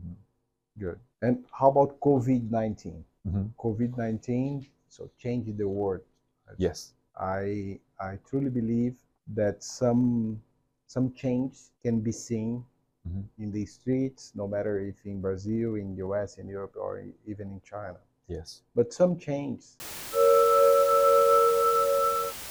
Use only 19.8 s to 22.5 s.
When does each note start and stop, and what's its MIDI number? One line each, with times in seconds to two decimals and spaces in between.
20.13 22.26 70
20.13 22.26 73
20.13 22.26 88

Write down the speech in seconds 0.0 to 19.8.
Good. And how about COVID nineteen? Mhm. COVID nineteen so changed the world. Yes. I I truly believe that some some change can be seen Mhm. in the streets, no matter if in Brazil, in US, in Europe, or in- even in China. Yes. But some change,